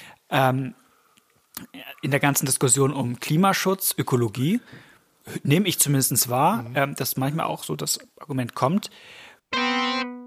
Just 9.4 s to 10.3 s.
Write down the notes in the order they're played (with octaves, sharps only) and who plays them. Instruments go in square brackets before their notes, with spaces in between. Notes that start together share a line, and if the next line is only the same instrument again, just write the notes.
[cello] B3 [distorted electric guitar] C5 G5